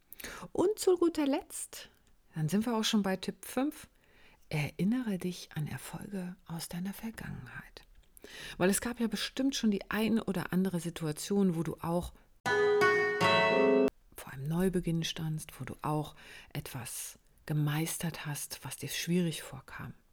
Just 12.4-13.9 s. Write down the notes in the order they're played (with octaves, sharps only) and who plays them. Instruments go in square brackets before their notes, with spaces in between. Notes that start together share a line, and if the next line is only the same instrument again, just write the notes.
[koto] B3 [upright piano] G#4 G5
[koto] F#4
F#3 A3 E5
[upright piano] G#3 C4 G4